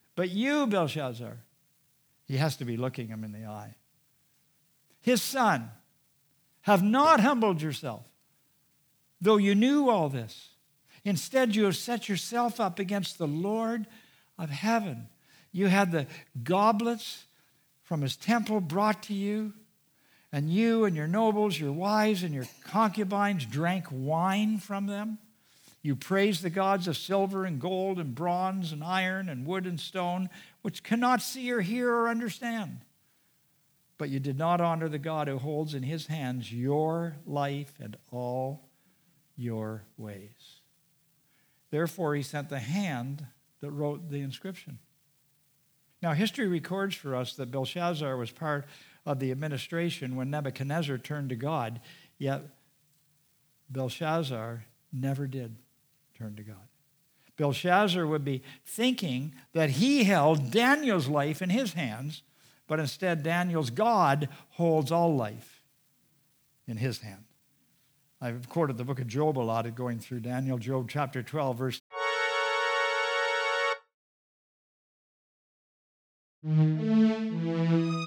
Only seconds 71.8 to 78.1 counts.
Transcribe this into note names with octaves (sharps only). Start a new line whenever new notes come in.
A4 A#4 C#5 F#5 A#5 C#6
D#3
A3
E3
D#6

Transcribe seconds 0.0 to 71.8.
But you, Belshazzar, he has to be looking him in the eye. His son, have not humbled yourself, though you knew all this. Instead, you have set yourself up against the Lord of heaven. You had the goblets from his temple brought to you, and you and your nobles, your wives, and your concubines drank wine from them. You praise the gods of silver and gold and bronze and iron and wood and stone, which cannot see or hear or understand. But you did not honor the God who holds in his hands your life and all your ways. Therefore, he sent the hand that wrote the inscription. Now, history records for us that Belshazzar was part of the administration when Nebuchadnezzar turned to God, yet Belshazzar never did turn to God. Belshazzar would be thinking that he held Daniel's life in his hands, but instead, Daniel's God holds all life in his hand. I've quoted the book of Job a lot going through Daniel, Job chapter 12, verse